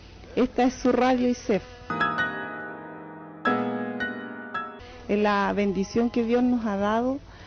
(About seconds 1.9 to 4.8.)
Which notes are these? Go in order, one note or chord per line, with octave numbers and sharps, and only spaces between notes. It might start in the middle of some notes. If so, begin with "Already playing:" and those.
Already playing: G#2 E3 A#3 D#6 F#6
E6 G#6
F#6 A#6
A#2 G#3 B3 E6 G#6
F#6 A#6
E6 G#6